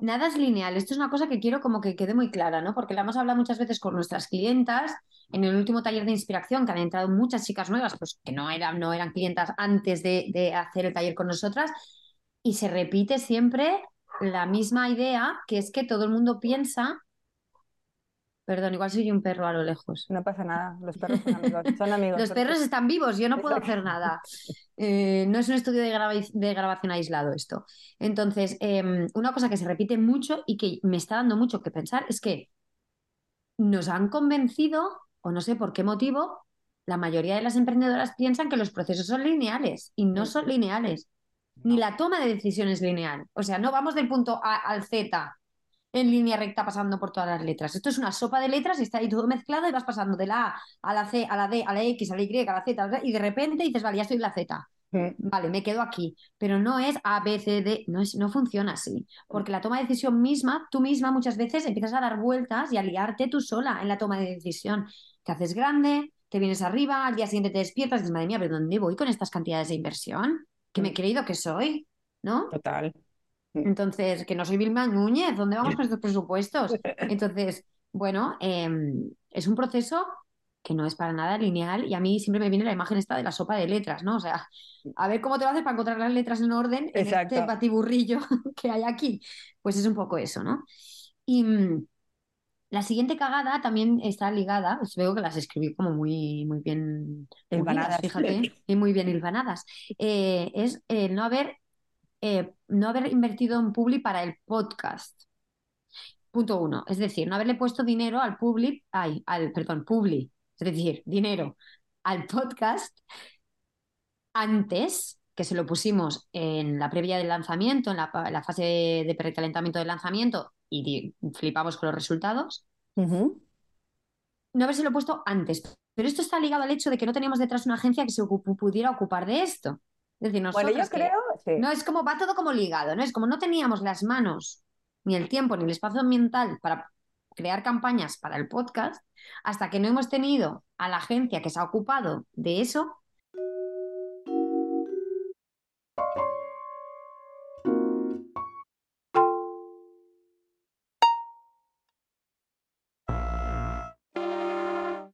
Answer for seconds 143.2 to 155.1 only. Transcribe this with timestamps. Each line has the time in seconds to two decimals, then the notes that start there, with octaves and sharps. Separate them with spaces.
143.34 F#4 D#5
144.26 C#4 E4 F#4 A#4 F#5
144.86 F#4 G4
145.98 D5 D#5 F5 C6 C#6
146.16 C#5 D5 C6 C#6
147.65 A#3 C4 D#4 F4 F#4
148.36 C#6
149.15 F4 A4 G5 C6
151.02 A#5
153.09 A#1 E5 F5
154.16 G3 D#4 F4